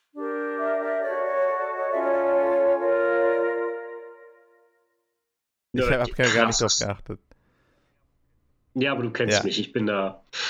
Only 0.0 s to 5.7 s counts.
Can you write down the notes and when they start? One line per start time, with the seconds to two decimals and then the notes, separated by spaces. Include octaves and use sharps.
0.14 D4 G4 A#4
0.58 D5 E5
0.80 D5 E5
1.02 F#4 A4 C#5 D5
1.24 C#5
1.46 D5
1.75 C#5 D#5
1.89 C#4 F4 A4 D5 E5
2.01 C#5 D#5
2.12 D5
2.23 C#5
2.78 F4 A#4 C#5
3.22 D5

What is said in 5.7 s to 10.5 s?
Ich habe hab gar nicht drauf geachtet. Ja, aber du kennst mich, ich bin da.